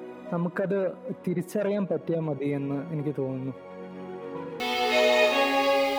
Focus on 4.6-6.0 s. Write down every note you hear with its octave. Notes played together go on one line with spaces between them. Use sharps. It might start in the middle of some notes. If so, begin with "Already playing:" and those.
Already playing: B3 F#4 A4
D#5
C#4 G#4 C#5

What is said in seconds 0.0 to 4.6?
നമുക്കത് തിരിച്ചറിയാൻ പറ്റിയാൽ മതി എന്ന് എനിക്ക് തോന്നുന്നു.